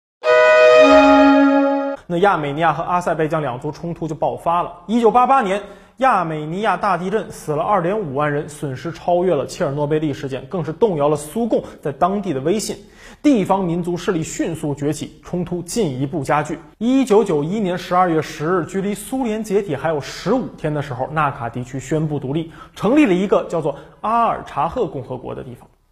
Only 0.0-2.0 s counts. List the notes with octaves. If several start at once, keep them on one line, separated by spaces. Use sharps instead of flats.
B4 D#5
C#4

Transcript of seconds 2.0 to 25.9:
那亚美尼亚和阿塞拜疆两族冲突就爆发了。一九八八年，亚美尼亚大地震死了二点五万人，损失超越了切尔诺贝利事件，更是动摇了苏共在当地的威信。地方民族势力迅速崛起，冲突进一步加剧。一九九一年十二月十日，距离苏联解体还有十五天的时候，纳卡地区宣布独立，成立了一个叫做阿尔察赫共和国的地方。